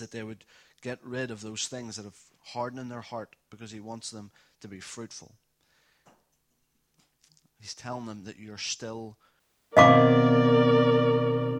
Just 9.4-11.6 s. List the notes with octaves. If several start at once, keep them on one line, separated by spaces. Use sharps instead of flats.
B2 D#3 C4 A#4 D5 D#5 F5 D6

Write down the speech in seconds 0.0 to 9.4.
that they would get rid of those things that have hardened in their heart because he wants them to be fruitful. He's telling them that you're still